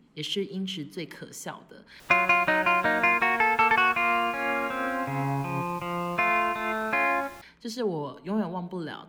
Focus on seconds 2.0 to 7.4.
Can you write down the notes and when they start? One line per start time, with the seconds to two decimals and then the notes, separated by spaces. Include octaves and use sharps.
2.10 F#3 F4
2.29 F4
2.47 F#3 D#4
2.66 F4
2.84 A#3 D#4
3.03 F4
3.22 A#3 F#4
3.40 A4
3.59 A#3 A4
3.71 A4
3.78 F#4
3.96 A#3 F4
4.34 C#4
4.70 C4
5.07 C#3
5.44 F3
5.82 F3
6.18 A3 F4
6.56 A3
6.93 C#4 F4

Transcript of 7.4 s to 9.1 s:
就是我永远忘不了。